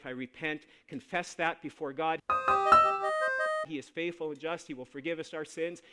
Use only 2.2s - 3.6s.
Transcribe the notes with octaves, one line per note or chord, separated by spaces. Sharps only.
C5 D#6
G4 D#6
D#5
E6
G4
D#5
C5
D#5